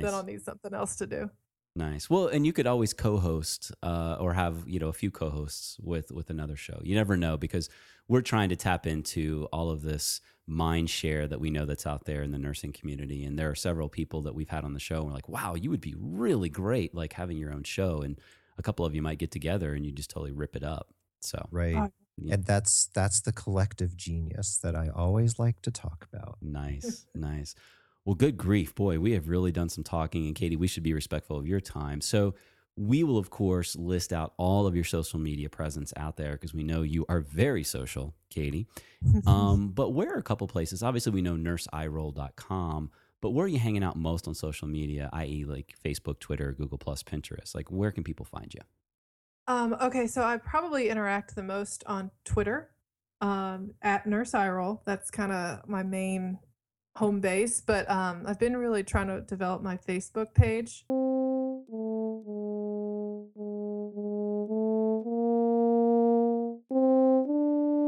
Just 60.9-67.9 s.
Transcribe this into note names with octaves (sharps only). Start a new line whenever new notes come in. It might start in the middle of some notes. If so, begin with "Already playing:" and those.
Already playing: C4
A3
G#3
G#3
G#3
A3
A#3
C4
D4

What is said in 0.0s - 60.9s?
then I'll need something else to do. Nice. Well, and you could always co-host uh, or have you know a few co-hosts with with another show. You never know because we're trying to tap into all of this mind share that we know that's out there in the nursing community, and there are several people that we've had on the show. And we're like, wow, you would be really great, like having your own show, and a couple of you might get together and you just totally rip it up. So Right. Yeah. And that's that's the collective genius that I always like to talk about. Nice, nice. Well, good grief, boy, we have really done some talking. And Kati, we should be respectful of your time. So we will, of course, list out all of your social media presence out there because we know you are very social, Kati. Um, but where are a couple places? Obviously, we know nurseeyeroll.com, but where are you hanging out most on social media, i.e., like Facebook, Twitter, Google, Plus, Pinterest? Like, where can people find you? Um, okay, so I probably interact the most on Twitter um, at Nurse Eye Roll. That's kind of my main home base, but um, I've been really trying to develop my Facebook page.